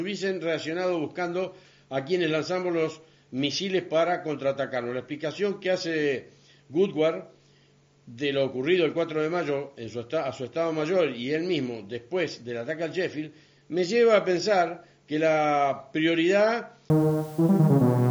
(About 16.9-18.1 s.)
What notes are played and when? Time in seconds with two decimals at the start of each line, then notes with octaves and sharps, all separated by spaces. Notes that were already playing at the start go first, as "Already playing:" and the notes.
Already playing: D#3
17.38 E3
17.49 G3
17.59 D#3
17.70 C#3
17.81 B2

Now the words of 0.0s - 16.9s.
hubiesen reaccionado buscando a quienes lanzamos los misiles para contraatacarnos. La explicación que hace Goodward de lo ocurrido el 4 de mayo en su a su Estado Mayor y él mismo después del ataque al Sheffield me lleva a pensar que la prioridad